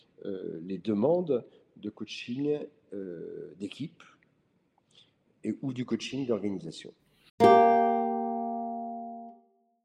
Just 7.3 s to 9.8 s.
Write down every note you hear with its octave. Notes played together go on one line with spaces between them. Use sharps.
A#3 G4